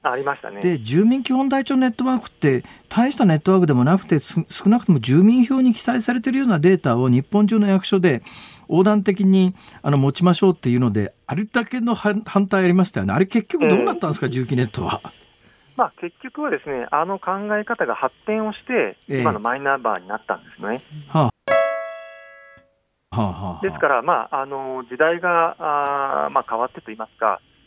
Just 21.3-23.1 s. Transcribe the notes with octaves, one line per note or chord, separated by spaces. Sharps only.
C#5 E5